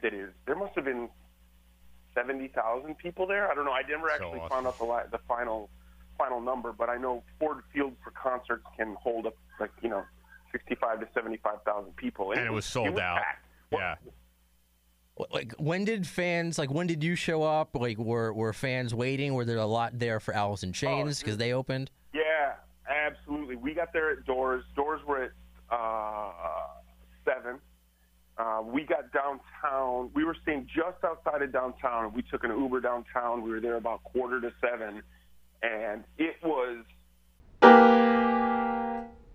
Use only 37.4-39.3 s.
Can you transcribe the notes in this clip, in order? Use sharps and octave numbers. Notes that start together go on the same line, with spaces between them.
A#3 G4 A#4 B4 G#5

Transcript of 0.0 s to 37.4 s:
That is, there must have been seventy thousand people there. I don't know. I never So actually awesome. found out the li- the final final number, but I know Ford Field for concerts can hold up like you know sixty five to seventy five thousand people, And it was sold out. packed. Yeah. Like when did fans like when did you show up? Like were were fans waiting? Were there a lot there for Alice in Chains because they opened? Yeah, absolutely. We got there at doors. Doors were at uh, seven, Uh, we got downtown. We were staying just outside of downtown. We took an Uber downtown. We were there about quarter to seven, and it was.